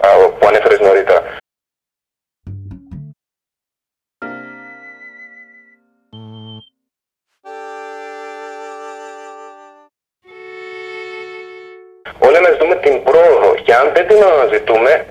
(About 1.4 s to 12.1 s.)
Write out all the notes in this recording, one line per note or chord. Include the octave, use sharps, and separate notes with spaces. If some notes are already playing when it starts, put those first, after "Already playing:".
G2
C#4
D3 A3
C3 A#3 D4 F6 B6
A2 G7
D4 G4 A4
F#4 A4